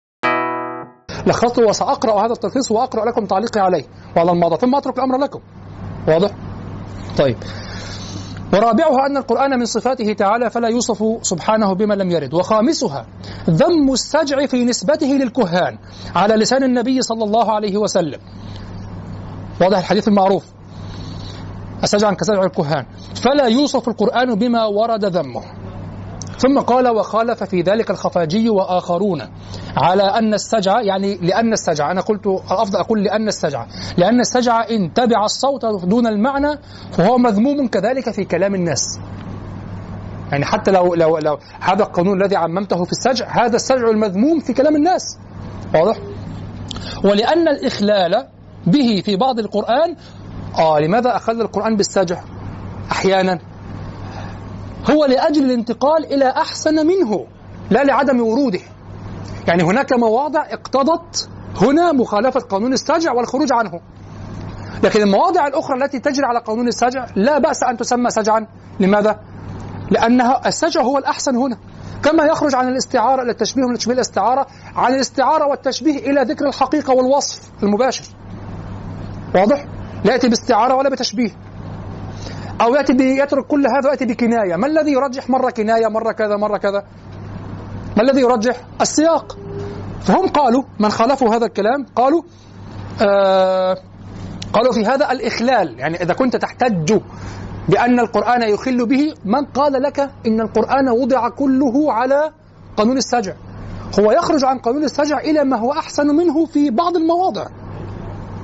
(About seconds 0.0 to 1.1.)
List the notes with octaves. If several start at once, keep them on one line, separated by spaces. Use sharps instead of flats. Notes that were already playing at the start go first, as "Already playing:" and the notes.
B2 E4 D#5